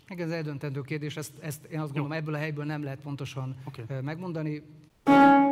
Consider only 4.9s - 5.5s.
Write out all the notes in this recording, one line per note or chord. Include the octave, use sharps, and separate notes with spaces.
C#4